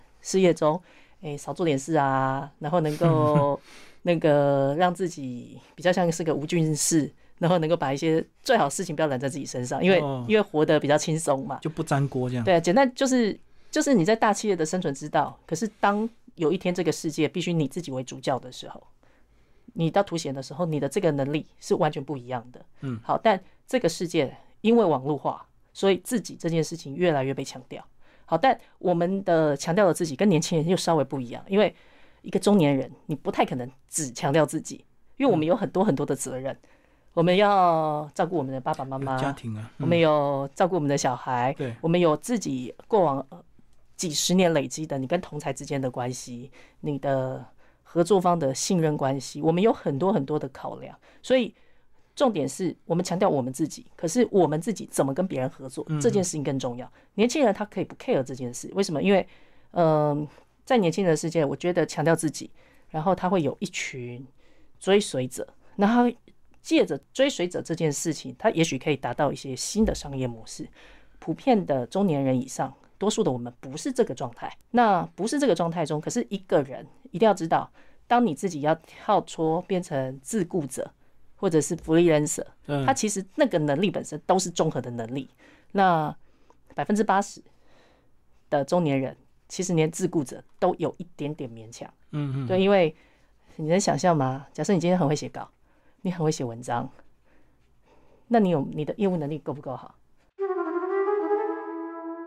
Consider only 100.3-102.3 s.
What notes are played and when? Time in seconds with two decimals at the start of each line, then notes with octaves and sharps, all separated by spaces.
100.39 G4
100.48 F#4
100.56 F4
100.64 E4
100.72 F4
100.80 F#4
100.88 G4
101.05 G#4
101.21 E4
101.29 G#4
101.37 A4
101.46 E4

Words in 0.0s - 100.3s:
事业中，哎、少做点事啊，然后能够那个让自己比较像是个无菌室，然后能够把一些最好事情不要揽在自己身上，因为、哦因为活得比较轻松嘛。就不粘锅这样。对啊，简单就是就是你在大企业的生存之道。可是当有一天这个世界必须你自己为主教的时候，你到凸显的时候，你的这个能力是完全不一样的。嗯，好，但这个世界因为网络化，所以自己这件事情越来越被强调。好，但我们的强调的自己跟年轻人又稍微不一样，因为一个中年人，你不太可能只强调自己，因为我们有很多很多的责任，我们要照顾我们的爸爸妈妈，家庭啊，我们有照顾我们的小孩，对我们有自己过往呃几十年累积的你跟同才之间的关系，你的合作方的信任关系，我们有很多很多的考量，所以重点是我们强调我们自己，可是我们自己怎么跟别人合作、这件事情更重要。年轻人他可以不 care 这件事，为什么？因为嗯、在年轻人的世界，我觉得强调自己，然后他会有一群追随者，那他借着追随者这件事情，他也许可以达到一些新的商业模式。普遍的中年人以上，多数的我们不是这个状态。那不是这个状态中，可是一个人一定要知道，当你自己要跳脱变成自雇者，或者是 freelancer，嗯他其实那个能力本身都是综合的能力。那百分之八十的中年人，其实连自雇者都有一点点勉强。嗯嗯，对，因为你能想象吗？假设你今天很会写稿，你很会写文章，那你有你的业务能力够不够好？